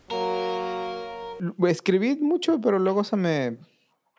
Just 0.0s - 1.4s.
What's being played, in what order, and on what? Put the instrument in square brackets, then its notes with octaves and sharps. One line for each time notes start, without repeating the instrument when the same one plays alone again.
[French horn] F#3 [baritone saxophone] A#3 [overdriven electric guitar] A#4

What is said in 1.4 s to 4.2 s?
escribí mucho, pero luego se me.